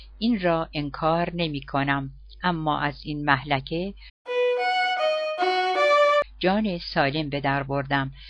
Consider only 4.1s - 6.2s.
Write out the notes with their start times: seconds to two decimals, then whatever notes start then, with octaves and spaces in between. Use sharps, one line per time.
4.27 B4
4.59 F#5
4.98 D#5
5.38 F#4
5.77 D5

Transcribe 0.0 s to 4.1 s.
این را انکار نمی کنم اما از این محلکه